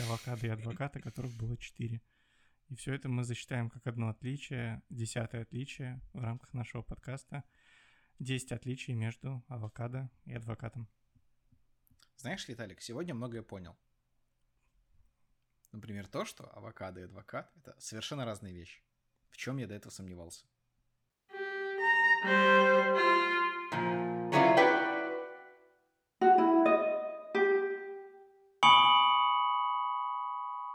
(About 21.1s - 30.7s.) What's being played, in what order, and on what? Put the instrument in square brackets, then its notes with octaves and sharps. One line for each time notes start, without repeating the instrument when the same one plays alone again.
[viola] G4
A#5
G3 C5
F4
[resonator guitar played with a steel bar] A#2 F3
F#3 B3 C#4 E4 F4 D5
E4 F#4 B4 D5 G5
[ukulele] F#4
E4
D#5
G4
[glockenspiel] G#5 B5 C#6 D#6 C#7 F#7